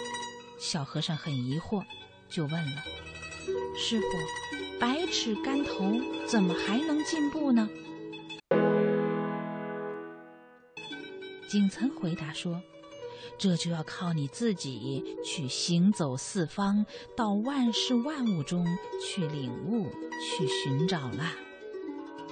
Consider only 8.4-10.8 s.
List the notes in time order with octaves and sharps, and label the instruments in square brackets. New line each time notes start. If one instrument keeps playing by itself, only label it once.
[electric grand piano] E3 G#3 [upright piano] B3